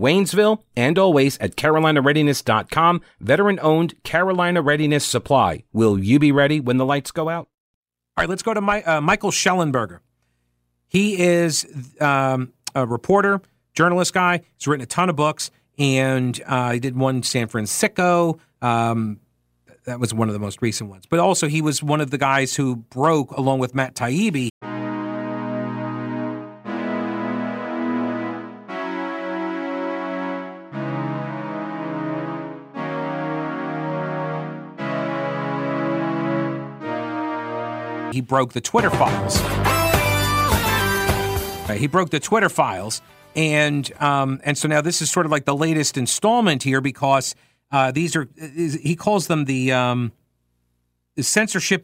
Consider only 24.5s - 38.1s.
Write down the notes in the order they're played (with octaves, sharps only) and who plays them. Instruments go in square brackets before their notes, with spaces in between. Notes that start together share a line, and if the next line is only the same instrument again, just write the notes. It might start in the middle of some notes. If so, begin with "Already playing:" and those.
[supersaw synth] B2 G#3 D#4
A#2 G#3 B3 E4
F#3 C#4 E4
C#3 E3 G#3 D#4
D#3 F#3 A#3 C#4
C#3 E3 G#3 C#4 E4
A#2 A#3 D#4